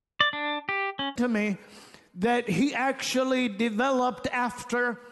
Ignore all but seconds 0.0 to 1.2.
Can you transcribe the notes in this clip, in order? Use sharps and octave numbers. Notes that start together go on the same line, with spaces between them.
D5
D4
G4
C#4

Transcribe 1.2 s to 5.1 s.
to me. That he actually developed after